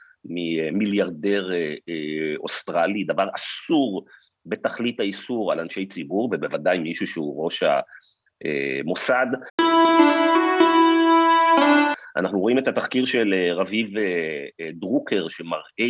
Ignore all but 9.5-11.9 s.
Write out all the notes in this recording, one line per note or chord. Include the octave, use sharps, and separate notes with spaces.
E4
E4
D4
E4
F#4
E4
C#4
D4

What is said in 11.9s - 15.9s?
אנחנו רואים את התחקיר של רביב דרוקר, שמראה